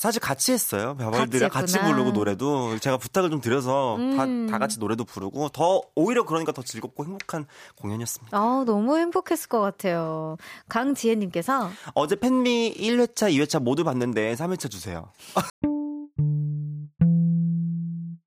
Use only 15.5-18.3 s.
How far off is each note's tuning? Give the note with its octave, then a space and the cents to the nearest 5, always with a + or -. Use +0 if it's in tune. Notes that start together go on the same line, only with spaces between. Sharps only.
D4 +0
D3 +20
E3 +35